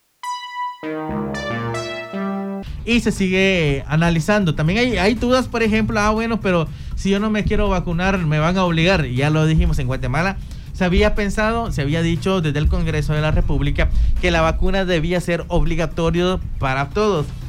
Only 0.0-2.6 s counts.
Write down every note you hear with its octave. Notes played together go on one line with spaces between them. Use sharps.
B5
D#3
C#2
D5
A#2
E5
G3